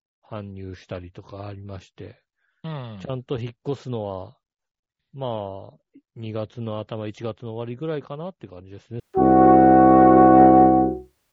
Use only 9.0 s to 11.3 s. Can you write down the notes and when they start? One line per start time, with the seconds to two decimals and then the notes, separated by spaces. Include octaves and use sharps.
9.17 C2 F#4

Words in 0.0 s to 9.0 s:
搬入したりとかありまして、うんち。ゃんと引っ越すのは、まあ、2月の頭、1月の終わりぐらいかなって感じですね。